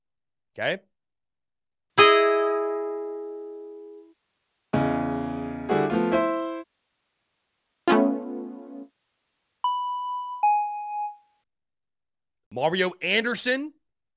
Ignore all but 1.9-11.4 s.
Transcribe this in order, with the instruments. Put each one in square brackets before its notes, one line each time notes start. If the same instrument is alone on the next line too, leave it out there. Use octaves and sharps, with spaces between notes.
[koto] E4 G#4 D#5
[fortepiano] E2 C#3 D#5
D3 G3 E4 F#4 G#4
F3 A3 B3 F4
E4 C5 E5
[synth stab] A3 B3 C#4 F4
[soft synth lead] B5
G#5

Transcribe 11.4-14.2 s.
Mario Anderson